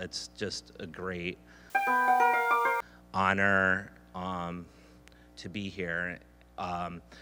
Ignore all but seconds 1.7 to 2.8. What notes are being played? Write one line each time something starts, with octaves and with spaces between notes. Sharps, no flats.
G5
B3
F#5
A#4
F5
D6
C5